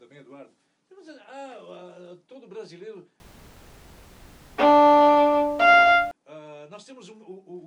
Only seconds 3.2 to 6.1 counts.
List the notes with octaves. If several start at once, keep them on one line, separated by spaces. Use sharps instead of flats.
D4
F5